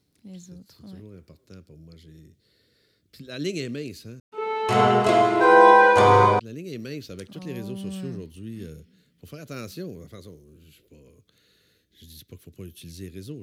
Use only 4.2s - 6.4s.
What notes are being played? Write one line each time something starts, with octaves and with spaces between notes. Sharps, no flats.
A4
B2 G#3 A#3
G#3 E4 F4
B4 C5 G5
G#2 C3 F#3 G#3 D5